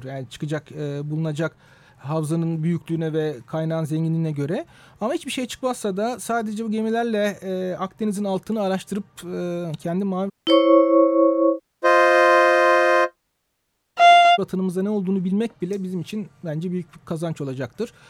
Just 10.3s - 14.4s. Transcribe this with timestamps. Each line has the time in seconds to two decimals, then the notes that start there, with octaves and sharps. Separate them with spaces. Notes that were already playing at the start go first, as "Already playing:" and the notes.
10.47 E4 C5 C#5 C#6
11.84 F4 C5 D#5
13.99 F5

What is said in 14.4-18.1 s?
vatanımızda ne olduğunu bilmek bile bizim için bence büyük bir kazanç olacaktır.